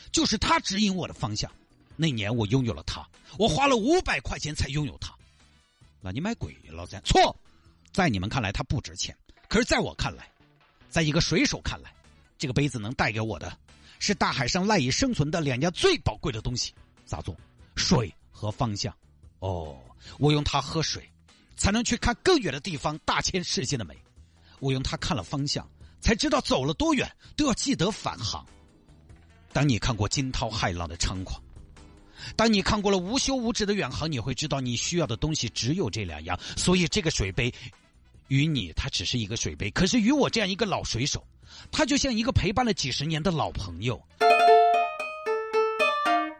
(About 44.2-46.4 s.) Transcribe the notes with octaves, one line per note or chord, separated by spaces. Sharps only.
A4 F5
D#5
F5
A4
D#5
D#5
A4
A4
D5 D#5
D#4 F5